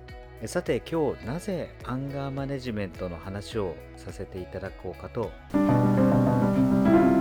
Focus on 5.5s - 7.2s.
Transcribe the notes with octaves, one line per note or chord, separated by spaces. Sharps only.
G3 D4
B2
G3
G3 C4
B2 C4
B2
G3
C3
G3
G3 E4
F4
C3 E4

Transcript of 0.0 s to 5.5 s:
さて今日なぜアンガーマネジメントの話をさせていただこうかと